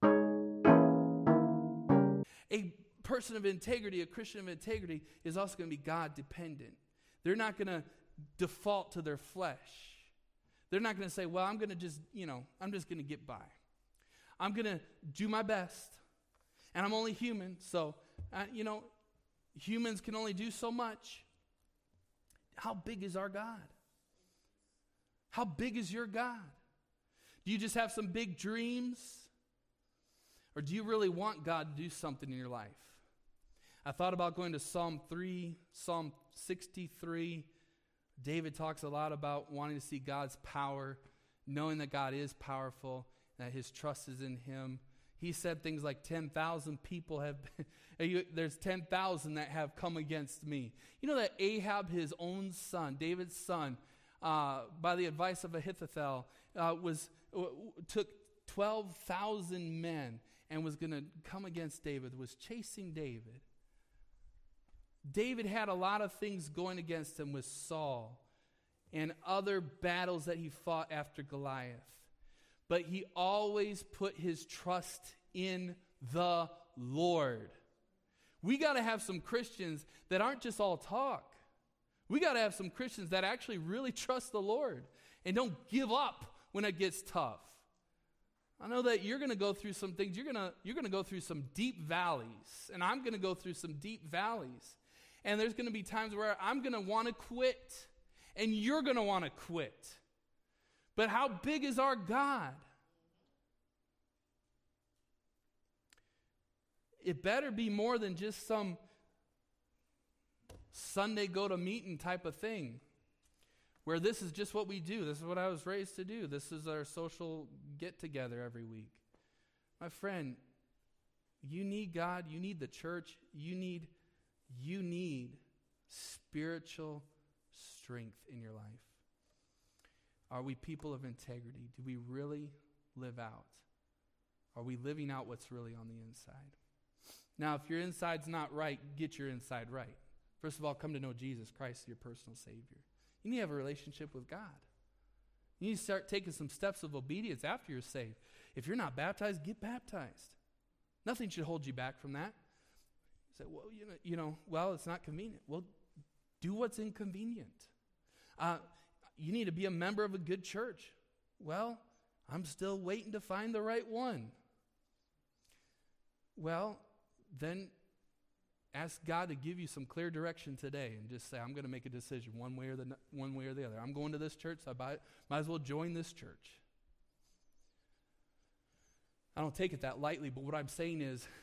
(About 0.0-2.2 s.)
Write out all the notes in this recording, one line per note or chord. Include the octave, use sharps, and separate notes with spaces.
G#3 D#4 G#4 C#5
E3 A#3 C#4 E4 G#4
D#3 A#3 E4
C#3 G3 C#4 G4 A#4